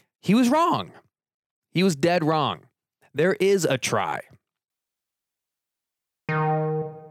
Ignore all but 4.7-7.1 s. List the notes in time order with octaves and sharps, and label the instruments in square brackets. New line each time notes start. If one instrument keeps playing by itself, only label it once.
[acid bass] D#3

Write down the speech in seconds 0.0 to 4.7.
He was wrong. He was dead wrong. There is a try.